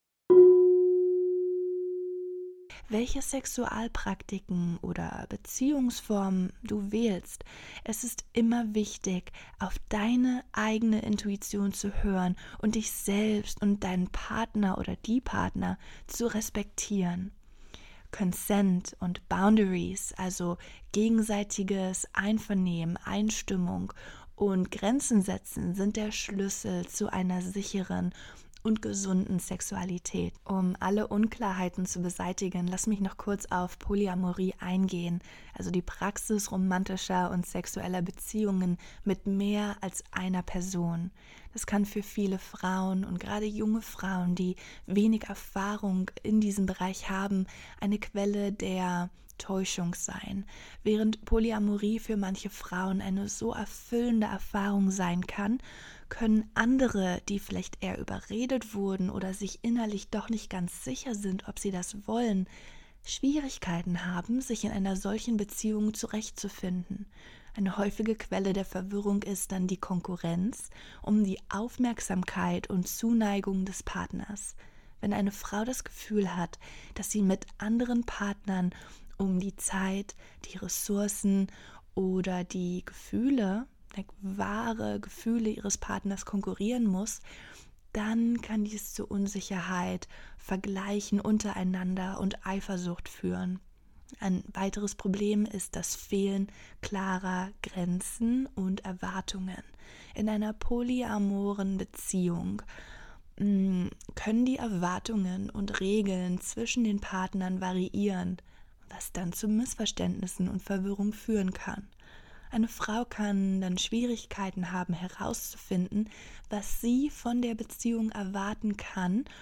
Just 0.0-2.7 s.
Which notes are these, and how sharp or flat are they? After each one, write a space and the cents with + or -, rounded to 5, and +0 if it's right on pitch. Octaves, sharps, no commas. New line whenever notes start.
F#4 -35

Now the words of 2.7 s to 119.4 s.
welche Sexualpraktiken oder Beziehungsformen du wählst, es ist immer wichtig, auf deine eigene Intuition zu hören und dich selbst und deinen Partner oder die Partner zu respektieren. Consent und Boundaries, also gegenseitiges Einvernehmen, Einstimmung und Grenzen setzen, sind der Schlüssel zu einer sicheren und gesunden Sexualität. Um alle Unklarheiten zu beseitigen, lass mich noch kurz auf Polyamorie eingehen, also die Praxis romantischer und sexueller Beziehungen mit mehr als einer Person. Es kann für viele Frauen und gerade junge Frauen, die wenig Erfahrung in diesem Bereich haben, eine Quelle der Täuschung sein, während Polyamorie für manche Frauen eine so erfüllende Erfahrung sein kann, können andere, die vielleicht eher überredet wurden oder sich innerlich doch nicht ganz sicher sind, ob sie das wollen, Schwierigkeiten haben, sich in einer solchen Beziehung zurechtzufinden. Eine häufige Quelle der Verwirrung ist dann die Konkurrenz um die Aufmerksamkeit und Zuneigung des Partners. Wenn eine Frau das Gefühl hat, dass sie mit anderen Partnern um die Zeit, die Ressourcen oder die Gefühle, wahre Gefühle ihres Partners konkurrieren muss, dann kann dies zu Unsicherheit, Vergleichen untereinander und Eifersucht führen. Ein weiteres Problem ist das Fehlen klarer Grenzen und Erwartungen. In einer polyamoren Beziehung mm, können die Erwartungen und Regeln zwischen den Partnern variieren was dann zu Missverständnissen und Verwirrung führen kann. Eine Frau kann dann Schwierigkeiten haben herauszufinden, was sie von der Beziehung erwarten kann